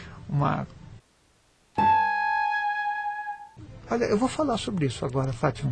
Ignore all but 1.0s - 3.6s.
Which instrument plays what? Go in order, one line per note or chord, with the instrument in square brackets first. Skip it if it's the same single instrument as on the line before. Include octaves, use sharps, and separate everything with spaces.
[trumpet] G#5 [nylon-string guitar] A5